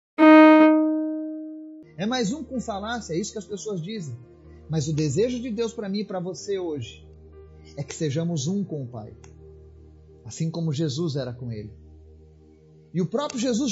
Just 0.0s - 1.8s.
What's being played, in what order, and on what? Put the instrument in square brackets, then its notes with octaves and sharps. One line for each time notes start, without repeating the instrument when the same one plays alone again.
[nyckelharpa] D#4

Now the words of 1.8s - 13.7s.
É mais um com falácia, é isso que as pessoas dizem. Mas o desejo de Deus para mim e para você hoje é que sejamos um com o Pai, assim como Jesus era com ele. E o próprio Jesus